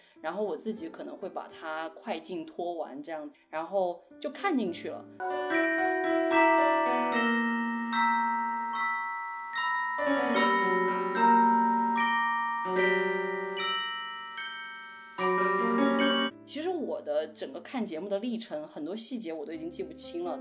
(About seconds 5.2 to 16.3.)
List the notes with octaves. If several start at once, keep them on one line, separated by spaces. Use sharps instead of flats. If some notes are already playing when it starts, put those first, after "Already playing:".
Already playing: F#4 C#5 B5 F#6
D4
E4 G6 A#6 D7
F#4
E4
E4 A#5 D6 G6 B6 E7
D4
B3
A#3 E6 A#6 E7 G7
A#5 C#6 E6 G6 B6
C#6 E6 B6
B5 E6 A#6
D4
C#4
B3
A#3
G3 B5 E6 A#6 C#7 G7
F#3
G3
A#3 A#5 E6 G6
D6 A#6 D7 G7
F#3
G3 G6 B6 D7 G7
E6 A#6 D7 F#7
G6 C#7 G7
F#3 B5 D6 A#6 D7
G3
A#3
C#4
C#4 C#6 G6 C#7 F#7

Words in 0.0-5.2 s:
然后我自己可能会把它快进拖完这样子，然后就看进去了。